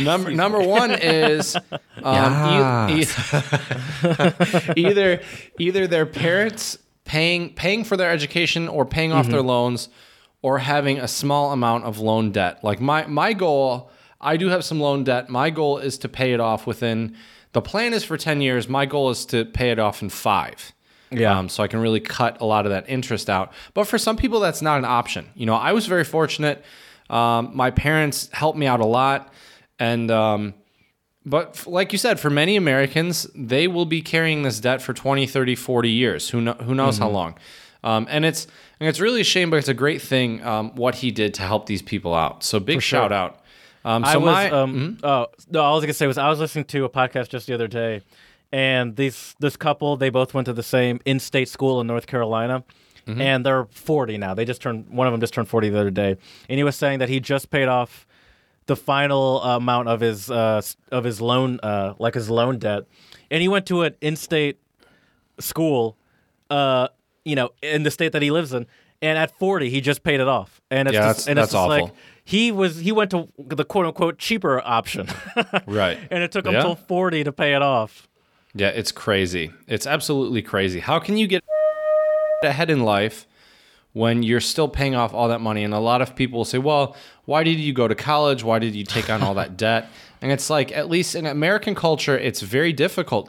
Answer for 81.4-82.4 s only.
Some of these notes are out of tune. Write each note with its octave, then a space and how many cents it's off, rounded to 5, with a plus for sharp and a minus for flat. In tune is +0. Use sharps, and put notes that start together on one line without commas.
D#5 -15